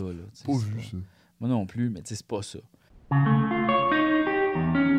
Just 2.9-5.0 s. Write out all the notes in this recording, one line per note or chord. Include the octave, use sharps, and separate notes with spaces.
C#3
A3
F4
C#5
D#4
G4
E2
C#4